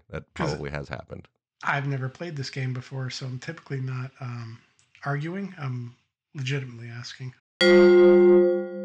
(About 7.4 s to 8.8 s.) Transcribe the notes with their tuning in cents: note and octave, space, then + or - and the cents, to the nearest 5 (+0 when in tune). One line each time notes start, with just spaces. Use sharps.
G3 -5 F4 +30 C5 +0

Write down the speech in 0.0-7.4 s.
That probably has happened. I've never played this game before, so I'm typically not um, arguing. I'm legitimately asking.